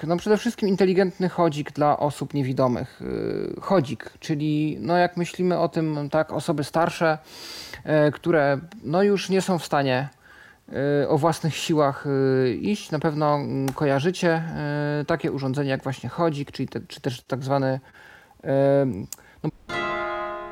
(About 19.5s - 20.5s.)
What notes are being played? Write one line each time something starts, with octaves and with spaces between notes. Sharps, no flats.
G#3 F4 E5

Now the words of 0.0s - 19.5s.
no przede wszystkim inteligentny chodzik dla osób niewidomych. E, chodzik, czyli no jak myślimy o tym, tak, osoby starsze, e, które no już nie są w stanie o własnych siłach iść. Na pewno mm, kojarzycie takie urządzenie jak właśnie chodzik, czyli te, czy też tak zwany no